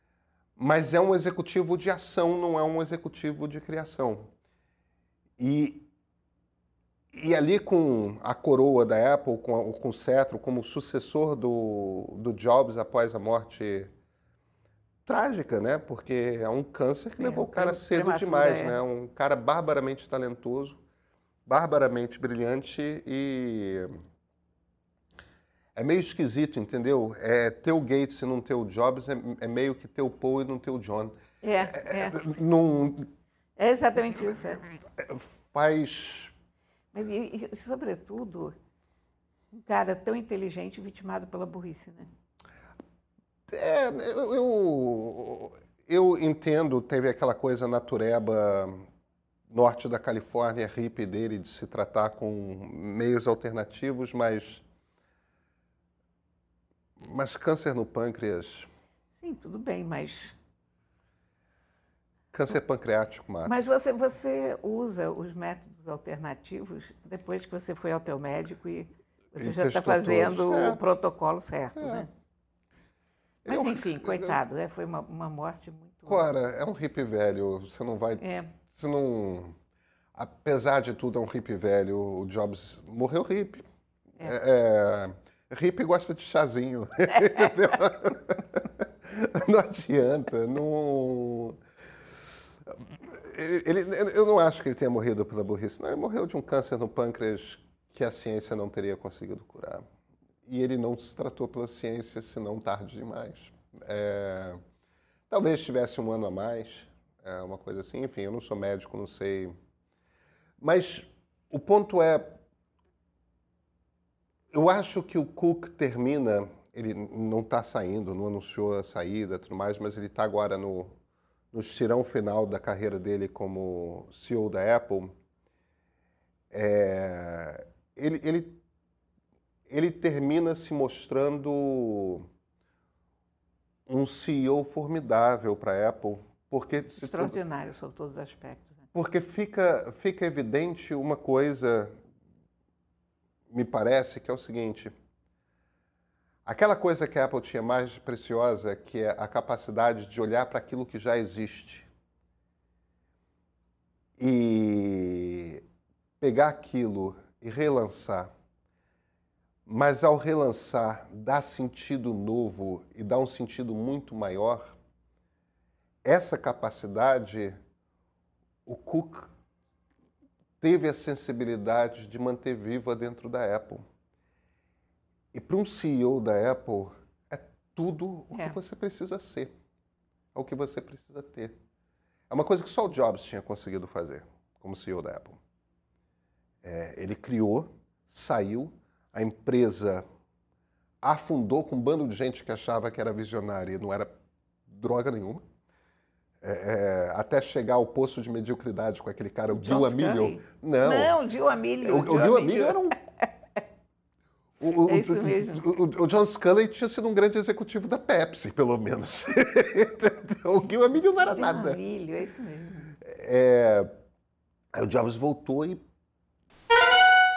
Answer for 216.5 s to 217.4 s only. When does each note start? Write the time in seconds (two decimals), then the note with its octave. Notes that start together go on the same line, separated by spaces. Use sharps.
216.71 A#4
216.76 B4
216.81 F5
216.86 B4
216.91 F#5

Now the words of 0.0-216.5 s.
mas é um executivo de ação, não é um executivo de criação. E, e ali com a coroa da Apple, com, com o cetro, como sucessor do, do Jobs após a morte trágica, né? Porque é um câncer que é, levou o cara cedo demais, é. né? Um cara barbaramente talentoso, barbaramente brilhante e é meio esquisito, entendeu? É ter o Gates e não ter o Jobs é, é meio que ter o Paul e não ter o John. É, é. é. Num, é exatamente isso. É. Faz. Mas e, e, sobretudo, um cara tão inteligente vitimado pela burrice, né? É, eu, eu entendo, teve aquela coisa natureba norte da Califórnia, hippie dele, de se tratar com meios alternativos, mas. Mas câncer no pâncreas. Sim, tudo bem, mas. Câncer pancreático mata. Mas você, você usa os métodos alternativos depois que você foi ao teu médico e você e já está fazendo é. o protocolo certo, é. né? Mas, enfim, coitado, é, foi uma, uma morte muito Cora, é um hippie velho. Você não vai. É. Você não. Apesar de tudo, é um hippie velho. O Jobs morreu hippie. É. É, hippie gosta de chazinho. Entendeu? não adianta. Não. Ele, ele- eu não acho que ele tenha morrido pela burrice. Não, ele morreu de um câncer no pâncreas que a ciência não teria conseguido curar. E ele não se tratou pela ciência, senão tarde demais. É, talvez tivesse um ano a mais, é, uma coisa assim. Enfim, eu não sou médico, não sei. Mas o ponto é, eu acho que o Cook termina, ele não está saindo, não anunciou a saída, tudo mais, mas ele está agora no, no estirão final da carreira dele como CEO da Apple. É, ele, ele, ele termina se mostrando um CEO formidável para a Apple, porque tu- Extraordinário sob todos os aspectos. né? porque fica, fica evidente uma coisa, me parece, que é o seguinte. Aquela coisa que a Apple tinha mais preciosa, que é a capacidade de olhar para aquilo que já existe e pegar aquilo e relançar. Mas ao relançar, dá sentido novo e dá um sentido muito maior. Essa capacidade o Cook teve a sensibilidade de manter viva dentro da Apple. E para um CEO da Apple, é tudo o É. que você precisa ser. É o que você precisa ter. É uma coisa que só o Jobs tinha conseguido fazer como CEO da Apple. É, ele criou, saiu, a empresa afundou com um bando de gente que achava que era visionária e não era droga nenhuma. É, é, até chegar ao poço de mediocridade com aquele cara, o Gil. Scully. Não, Não, Gil Amílio. o, o Gil Amilio era um. O, o- É isso mesmo. O, o John Scully tinha sido um grande executivo da Pepsi, pelo menos. O Gil Amilio não era Gil nada. Amílio, é isso mesmo. É, aí o Jobs voltou e